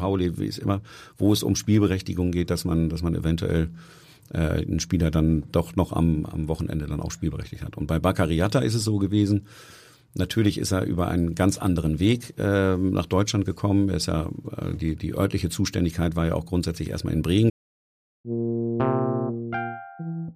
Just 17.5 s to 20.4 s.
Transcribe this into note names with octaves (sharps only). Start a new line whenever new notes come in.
A#2
C3
F5 G5
E3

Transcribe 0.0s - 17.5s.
Pauli, wie es immer, wo es um Spielberechtigung geht, dass man, dass man eventuell äh, einen Spieler dann doch noch am, am Wochenende dann auch spielberechtigt hat. Und bei Baccariata ist es so gewesen, Natürlich ist er über einen ganz anderen Weg äh, nach Deutschland gekommen. Er ist ja, äh, die, die örtliche Zuständigkeit war ja auch grundsätzlich erstmal in Bremen,